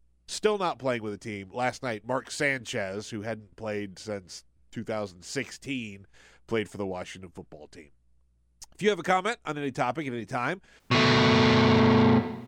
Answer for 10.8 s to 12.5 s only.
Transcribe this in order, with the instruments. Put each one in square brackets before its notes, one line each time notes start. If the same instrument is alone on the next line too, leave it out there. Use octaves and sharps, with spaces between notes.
[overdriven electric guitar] B2 A3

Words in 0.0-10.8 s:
still not playing with the team. Last night, Mark Sanchez, who hadn't played since 2016, played for the Washington football team. If you have a comment on any topic at any time,